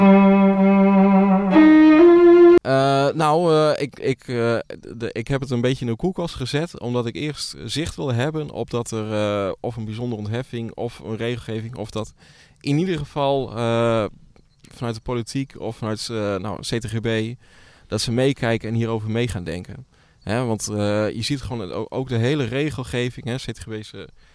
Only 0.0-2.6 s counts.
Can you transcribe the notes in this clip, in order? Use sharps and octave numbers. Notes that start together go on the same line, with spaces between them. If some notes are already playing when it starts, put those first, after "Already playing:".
Already playing: G3
G3
D#4
F4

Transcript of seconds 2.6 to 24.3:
Eh, eh, nou, ik, ik, de, ik heb het een beetje in de koelkast gezet, omdat ik eerst zicht wil hebben op dat er of een bijzondere ontheffing of een regelgeving, of dat in ieder geval vanuit de politiek of vanuit nou, CTGB, dat ze meekijken en hierover mee gaan denken. Want eh, je ziet gewoon ook- de hele regelgeving, hè, CTGB's eh,